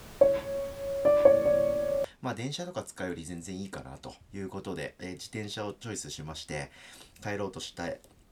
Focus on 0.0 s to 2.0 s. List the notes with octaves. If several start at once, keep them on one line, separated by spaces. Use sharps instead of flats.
C#5
D5
C#5
D5